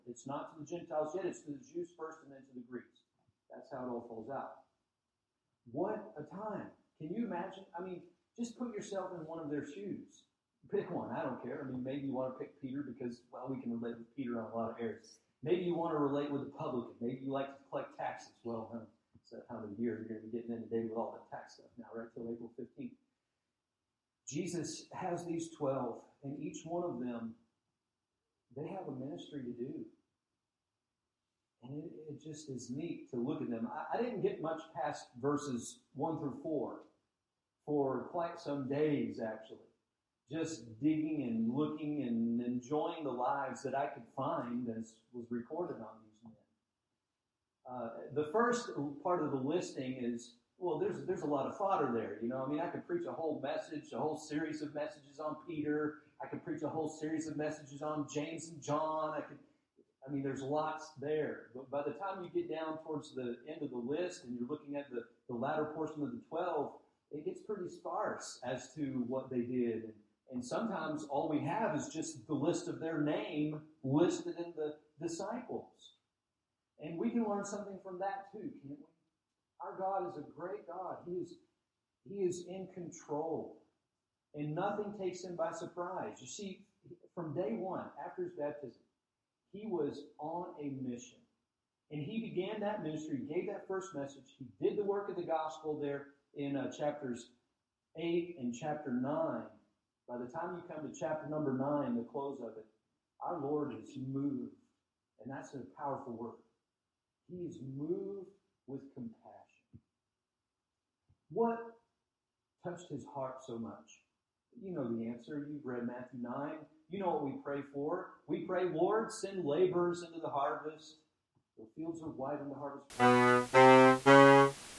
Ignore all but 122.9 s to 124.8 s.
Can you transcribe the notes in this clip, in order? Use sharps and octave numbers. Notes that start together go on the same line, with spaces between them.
B2 B3
C3 C4
C#3 C#4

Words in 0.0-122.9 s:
It's not to the Gentiles yet, it's to the Jews first and then to the Greeks. That's how it all falls out. What a time. Can you imagine? I mean, just put yourself in one of their shoes. Pick one. I don't care. I mean, maybe you want to pick Peter because, well, we can relate with Peter on a lot of areas. Maybe you want to relate with the publican. Maybe you like to collect taxes. Well, huh? It's that time of year you're going to be getting inundated with all the tax stuff now, right till April 15th. Jesus has these 12, and each one of them, they have a ministry to do. And it, it just is neat to look at them. I, I didn't get much past verses 1 through 4 for quite some days, actually. Just digging and looking and enjoying the lives that I could find as was recorded on these men. Uh, the first part of the listing is well, there's there's a lot of fodder there. You know, I mean, I could preach a whole message, a whole series of messages on Peter. I could preach a whole series of messages on James and John. I could, I mean, there's lots there. But by the time you get down towards the end of the list and you're looking at the, the latter portion of the 12, it gets pretty sparse as to what they did. And, sometimes all we have is just the list of their name listed in the disciples. And we can learn something from that too, can't we? Our God is a great God. He is, he is in control. And nothing takes him by surprise. You see, from day one, after his baptism, he was on a mission. And he began that ministry, gave that first message. He did the work of the gospel there in uh, chapters 8 and chapter 9. By the time you come to chapter number 9, the close of it, our Lord is moved. And that's a powerful word. He is moved with compassion. What touched his heart so much? You know the answer. You've read Matthew 9. You know what we pray for. We pray, Lord, send laborers into the harvest. The fields are wide in the harvest.